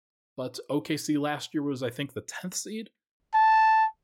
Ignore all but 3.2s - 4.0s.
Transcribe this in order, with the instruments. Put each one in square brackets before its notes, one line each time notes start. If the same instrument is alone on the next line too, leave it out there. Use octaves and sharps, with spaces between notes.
[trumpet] A5